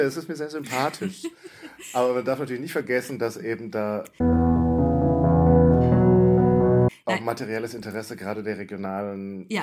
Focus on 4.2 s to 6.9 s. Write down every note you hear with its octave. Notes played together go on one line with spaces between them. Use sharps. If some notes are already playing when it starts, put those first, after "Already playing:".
Already playing: E2 B3
B3
E2
C#3
E3
E2
B3
B2
F#3
B3
B3
B2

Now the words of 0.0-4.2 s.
Es ist mir sehr sympathisch. Aber man darf natürlich nicht vergessen, dass eben da